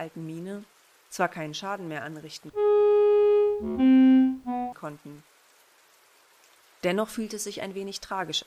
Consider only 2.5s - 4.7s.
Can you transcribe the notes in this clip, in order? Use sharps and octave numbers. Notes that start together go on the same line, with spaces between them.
G#4
D2
C4
B3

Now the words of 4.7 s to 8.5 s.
konnten. Dennoch fühlt es sich ein wenig tragisch